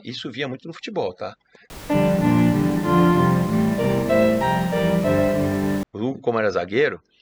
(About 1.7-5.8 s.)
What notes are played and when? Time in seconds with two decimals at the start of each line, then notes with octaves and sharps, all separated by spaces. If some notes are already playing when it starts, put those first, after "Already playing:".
1.90 F2 D3 G3 D4
2.21 A#2 F3 D4
2.53 E2 D3 G3
2.84 F2 D3 F3 D4 F4
3.15 F2 C3 G3
3.47 A2 E3 G3
3.78 E2 C3 E3 G3 A#4 D5
4.09 A2 G3 C5 E5
4.40 F2 C3 G3 G5 A#5
4.72 F2 E3 G3 A#4 D5
5.03 G2 D3 G3 C5 E5
5.35 G2 D3 G3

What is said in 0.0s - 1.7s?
Isso via muito no futebol, tá?